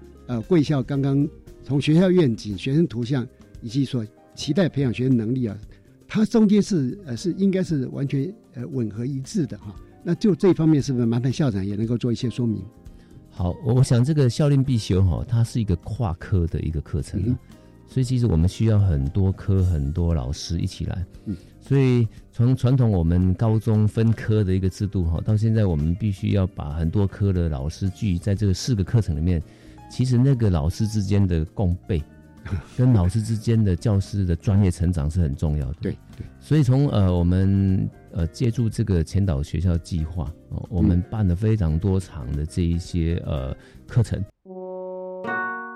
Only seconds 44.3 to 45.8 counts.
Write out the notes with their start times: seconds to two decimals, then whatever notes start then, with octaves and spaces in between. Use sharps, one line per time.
44.47 F#3
45.24 A#3 F#4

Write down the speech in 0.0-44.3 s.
呃贵校刚刚从学校愿景、学生图像以及所期待培养学生能力啊，它中间是呃是应该是完全呃吻合一致的哈。那就这方面，是不是麻烦校长也能够做一些说明？好，我想这个校令必修哈，它是一个跨科的一个课程，所以其实我们需要很多科、很多老师一起来。嗯，所以从传统我们高中分科的一个制度哈，到现在我们必须要把很多科的老师聚在这个四个课程里面，其实那个老师之间的共备，跟老师之间的教师的专业成长是很重要的。对对，所以从呃我们呃借助这个前导学校计划哦，我们办了非常多场的这一些呃课程。